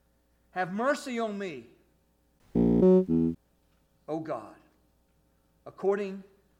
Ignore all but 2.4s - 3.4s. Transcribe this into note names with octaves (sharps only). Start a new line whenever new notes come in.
A#1
F#3
E2